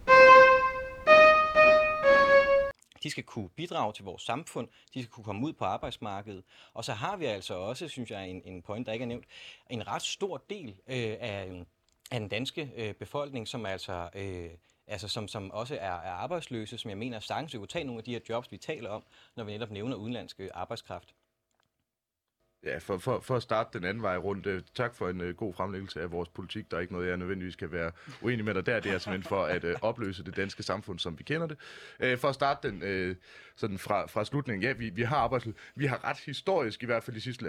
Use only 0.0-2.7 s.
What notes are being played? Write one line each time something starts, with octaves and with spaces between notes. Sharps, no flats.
C5
D#5
D#5
C#5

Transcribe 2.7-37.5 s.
de skal kunne bidrage til vores samfund, de skal kunne komme ud på arbejdsmarkedet. Og så har vi altså også, synes jeg, en, en point, der ikke er nævnt, en ret stor del øh, af, af den danske øh, befolkning, som altså... Øh, altså som, som også er, er arbejdsløse, som jeg mener sagtens kunne tage nogle af de her jobs, vi taler om, når vi netop nævner udenlandske øh, arbejdskraft. Ja, for, for, for at starte den anden vej rundt, uh, tak for en uh, god fremlæggelse af vores politik. Der er ikke noget, jeg nødvendigvis kan være uenig med dig der. Det er simpelthen for at uh, opløse det danske samfund, som vi kender det. Uh, for at starte den uh, sådan fra, fra slutningen. Ja, vi, vi har arbejdet, Vi har ret historisk, i hvert fald de sidste lad